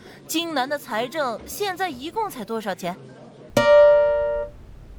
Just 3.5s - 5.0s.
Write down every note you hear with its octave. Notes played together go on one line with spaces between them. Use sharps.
A#4 D5